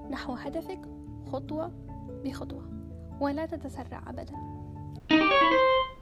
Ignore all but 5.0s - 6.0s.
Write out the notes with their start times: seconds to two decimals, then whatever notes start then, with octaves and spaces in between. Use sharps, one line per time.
5.11 D#4
5.21 G4
5.31 C#5
5.41 E4
5.51 C5